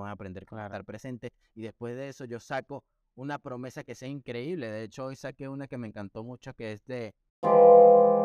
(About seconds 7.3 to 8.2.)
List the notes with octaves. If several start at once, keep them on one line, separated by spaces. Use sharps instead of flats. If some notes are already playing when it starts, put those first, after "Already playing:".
E3 F3 G#3 G4